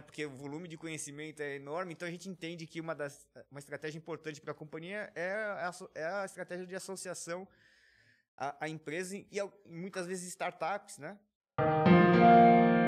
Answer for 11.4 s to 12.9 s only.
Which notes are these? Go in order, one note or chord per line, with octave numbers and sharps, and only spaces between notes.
D#3
F3
A#3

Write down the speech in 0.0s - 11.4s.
Porque o volume de conhecimento é enorme, então a gente entende que uma das uma estratégia importante para a companhia é a, é a estratégia de associação à, à empresa e, ao- muitas vezes startups, né?